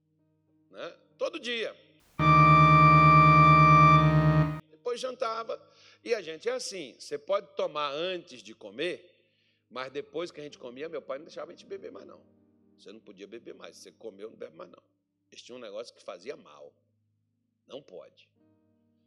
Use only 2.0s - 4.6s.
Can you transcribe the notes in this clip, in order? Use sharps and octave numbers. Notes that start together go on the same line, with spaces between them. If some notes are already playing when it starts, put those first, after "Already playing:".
D2 D#3 D6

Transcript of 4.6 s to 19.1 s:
depois jantava. E a gente é assim: você pode tomar antes de comer, mas depois que a gente comia, meu pai não deixava a gente beber mais, não. Você não podia beber mais. Você comeu, não bebe mais, não. Eles tinham um negócio que fazia mal. Não pode.